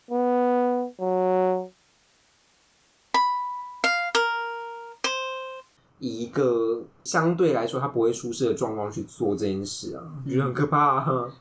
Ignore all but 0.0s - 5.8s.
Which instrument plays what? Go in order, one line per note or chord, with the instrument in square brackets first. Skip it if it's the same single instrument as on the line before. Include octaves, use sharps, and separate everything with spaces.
[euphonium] B3
F#3
[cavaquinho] B5
F5
A#4
C5